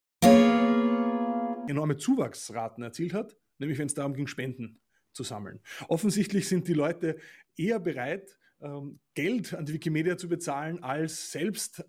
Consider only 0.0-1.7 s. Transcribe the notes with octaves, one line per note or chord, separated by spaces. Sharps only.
A#3 B3 F4 G#4 C#5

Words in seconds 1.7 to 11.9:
enorme Zuwachsraten erzielt hat, nämlich wenn es darum ging, Spenden zu sammeln. Offensichtlich sind die Leute eher bereit, ähm, Geld an die Wikimedia zu bezahlen, als selbst